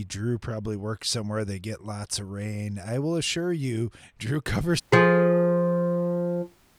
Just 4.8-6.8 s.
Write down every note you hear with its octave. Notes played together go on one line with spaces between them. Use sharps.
F3 G#4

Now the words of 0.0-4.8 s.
Drew probably works somewhere they get lots of rain." I will assure you, Drew covers